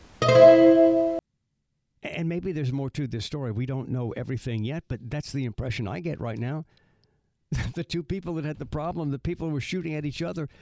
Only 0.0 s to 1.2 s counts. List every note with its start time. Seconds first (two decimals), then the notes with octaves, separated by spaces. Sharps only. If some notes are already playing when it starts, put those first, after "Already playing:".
0.22 D#5
0.29 C5
0.35 E4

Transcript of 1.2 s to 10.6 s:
And maybe there's more to this story. We don't know everything yet, but that's the impression I get right now. the two people that had the problem, the people who were shooting at each other,